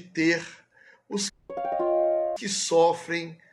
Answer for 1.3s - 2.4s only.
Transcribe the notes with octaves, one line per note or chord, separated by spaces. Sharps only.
C#5
F5
G5
D#5
F4